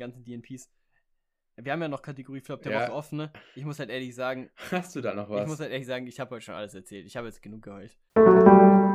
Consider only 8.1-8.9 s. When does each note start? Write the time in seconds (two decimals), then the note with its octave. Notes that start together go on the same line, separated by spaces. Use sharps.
8.16 A3
8.26 F#3
8.36 A3
8.46 G3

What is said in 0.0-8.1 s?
ganzen DNPs. Wir haben ja noch Kategorie Flop der Ja. Woche offen. Ne? Ich muss halt ehrlich sagen, Hast du da noch was? ich muss halt ehrlich sagen, ich habe heute schon alles erzählt. Ich habe jetzt genug geheult.